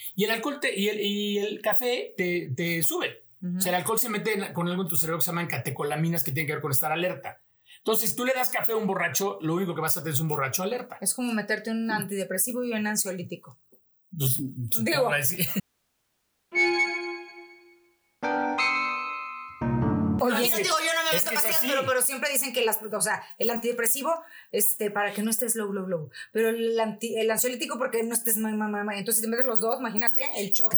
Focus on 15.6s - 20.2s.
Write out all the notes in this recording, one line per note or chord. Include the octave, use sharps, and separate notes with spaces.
F4 G#5 C#7
B3 D4 A#4 G5
C6 D#6 E6 C7 C#7
C2 A#2 D#4
F#2 A2 D3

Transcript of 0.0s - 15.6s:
Y el alcohol te- y, el, y el café te, te sube. O sea, el alcohol se mete con algo en tu cerebro que se llaman catecolaminas que tienen que ver con estar alerta. Entonces, tú le das café a un borracho, lo único que vas a tener es un borracho alerta. Es como meterte un antidepresivo y un ansiolítico. Pues, Digo. Oye, Es